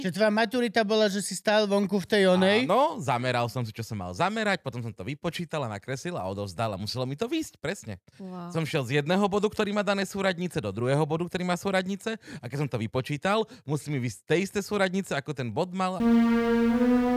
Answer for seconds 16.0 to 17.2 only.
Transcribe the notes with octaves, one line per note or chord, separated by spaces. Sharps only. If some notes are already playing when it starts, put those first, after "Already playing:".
Already playing: A#3
B3